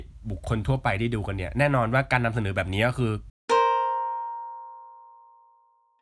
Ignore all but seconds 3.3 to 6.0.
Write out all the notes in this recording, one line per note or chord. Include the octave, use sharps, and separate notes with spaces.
A#4 C5